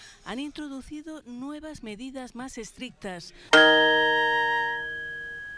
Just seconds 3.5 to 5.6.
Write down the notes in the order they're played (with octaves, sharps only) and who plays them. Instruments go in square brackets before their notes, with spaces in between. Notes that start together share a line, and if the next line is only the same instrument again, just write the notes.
[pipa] D#3 [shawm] A#5 [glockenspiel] G#6 G7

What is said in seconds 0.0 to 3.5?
han introducido nuevas medidas más estrictas.